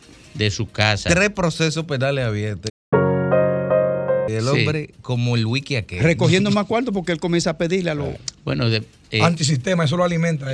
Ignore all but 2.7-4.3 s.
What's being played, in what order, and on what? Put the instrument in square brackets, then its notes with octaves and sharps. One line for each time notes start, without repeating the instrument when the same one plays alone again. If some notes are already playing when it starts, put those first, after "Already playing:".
[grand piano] F#2 C#3 A#4 C#5
C5 D#5
C5 D#5
C5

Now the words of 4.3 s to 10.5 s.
Y el Sí. hombre, como el wiki aquel. Recogiendo más cuarto porque él comienza a pedirle a los. Bueno, de, eh, Antisistema, eso lo alimenta.